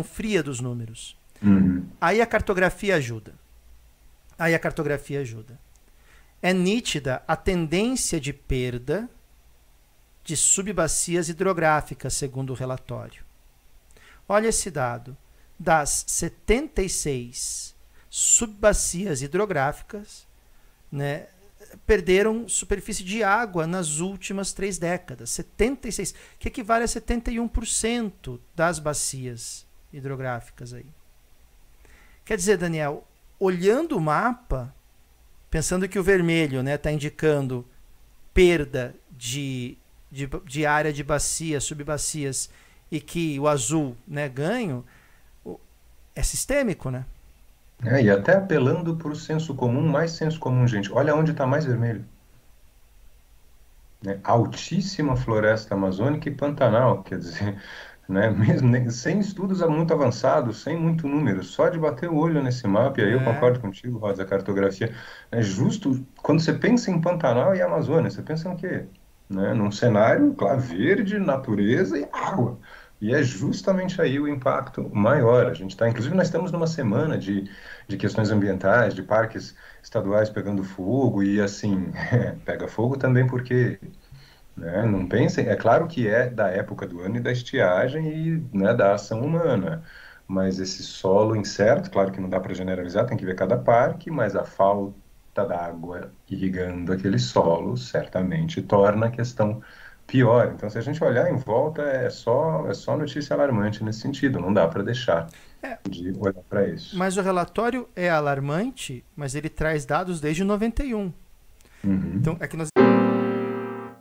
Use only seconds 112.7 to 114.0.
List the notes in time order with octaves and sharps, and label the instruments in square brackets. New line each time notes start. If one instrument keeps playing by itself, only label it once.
[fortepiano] A#2 G3 B3 C4 G4